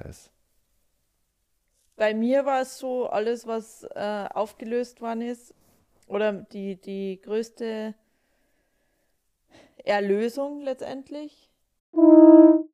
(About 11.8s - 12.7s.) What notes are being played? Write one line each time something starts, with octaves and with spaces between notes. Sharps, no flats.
D#4 E4